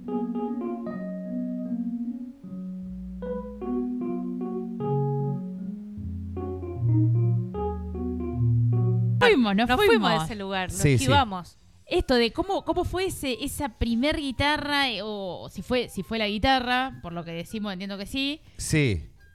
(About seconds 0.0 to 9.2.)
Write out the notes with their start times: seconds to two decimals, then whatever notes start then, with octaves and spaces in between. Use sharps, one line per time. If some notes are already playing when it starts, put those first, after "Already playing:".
Already playing: F#3 B3
0.08 A#3 G#4
0.35 G#4
0.48 C#4
0.61 F4
0.86 F#3 D#5
1.26 B3
1.66 A#3
2.05 C#4
2.44 F#3
2.83 A#1
3.22 G#3 B4
3.62 B3 F#4
4.01 F#3 F4
4.41 A#3 F#4
4.80 C#3 G#4
5.20 F#3
5.59 G#3
5.97 F2
6.37 C#4 F#4
6.62 F4
6.76 A#2
6.89 D#4
7.15 F#3 F4
7.54 D#2 G#4
7.94 B3 F#4
8.20 F4
8.33 A#2
8.73 F#3 F#4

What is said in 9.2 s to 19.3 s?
nos fuimos, nos, fuimos. de ese lugar, lo Sí, sí. esquivamos. Esto de cómo, cómo fue ese, esa primer guitarra, eh, o si fue, si fue la guitarra, por lo que decimos, entiendo que sí, Sí,